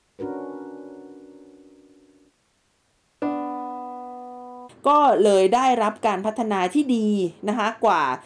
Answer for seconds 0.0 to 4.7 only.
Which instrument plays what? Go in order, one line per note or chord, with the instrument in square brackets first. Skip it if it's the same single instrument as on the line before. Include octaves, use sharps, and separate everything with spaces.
[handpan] C#4 D4 F#4 A#4 B4
[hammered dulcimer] B3 [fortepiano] D4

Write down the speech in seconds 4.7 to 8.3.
ก็เลยได้รับการพัฒนาที่ดีนะคะกว่า